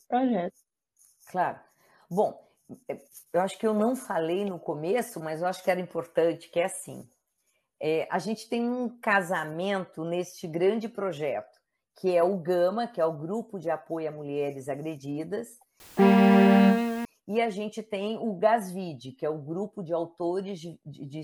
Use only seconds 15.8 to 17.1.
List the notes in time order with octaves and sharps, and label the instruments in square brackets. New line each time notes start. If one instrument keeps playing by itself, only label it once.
[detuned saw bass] G3 [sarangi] A#3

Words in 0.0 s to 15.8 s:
projeto? Claro. Bom, eu acho que eu não falei no começo, mas eu acho que era importante, que é assim. É, a gente tem um casamento neste grande projeto, que é o GAMA, que é o Grupo de Apoio a Mulheres Agredidas,